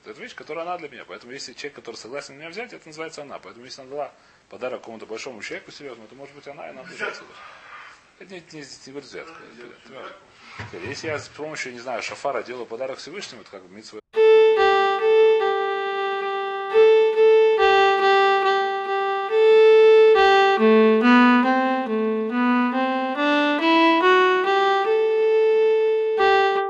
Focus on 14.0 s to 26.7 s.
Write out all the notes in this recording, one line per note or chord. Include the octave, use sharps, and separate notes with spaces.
A4
G4
A4
G4
A4
A4
G4
G4
G4
G4
A4
G4
A3
B3
C4
A3
B3
C4
D4
E4
F#4
G4
A4
G4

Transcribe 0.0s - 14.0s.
Это вещь, которая она для меня. Поэтому если человек, который согласен меня взять, это называется она. Поэтому если она дала подарок какому-то большому человеку серьезному, то может быть она, и она называется. Это не, не, не говорит взятка. Это- это- Если я с помощью, не знаю, шафара делаю подарок Всевышнему, это как бы митсу,